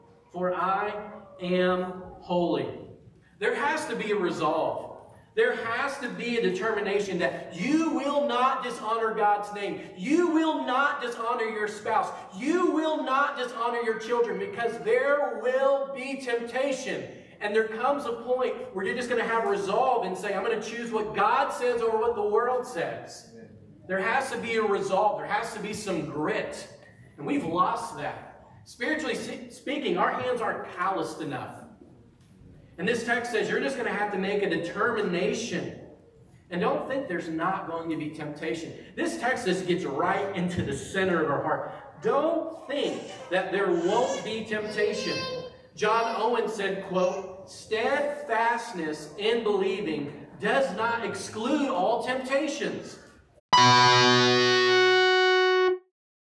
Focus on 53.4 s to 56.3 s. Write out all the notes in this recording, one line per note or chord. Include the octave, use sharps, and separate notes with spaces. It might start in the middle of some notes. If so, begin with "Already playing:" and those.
F#4 B5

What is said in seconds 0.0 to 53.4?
for I am holy. There has to be a resolve. There has to be a determination that you will not dishonor God's name. You will not dishonor your spouse. You will not dishonor your children because there will be temptation. And there comes a point where you're just going to have resolve and say, I'm going to choose what God says over what the world says. There has to be a resolve. There has to be some grit. And we've lost that. Spiritually speaking, our hands aren't calloused enough. And this text says you're just going to have to make a determination. And don't think there's not going to be temptation. This text just gets right into the center of our heart. Don't think that there won't be temptation. John Owen said, quote, steadfastness in believing does not exclude all temptations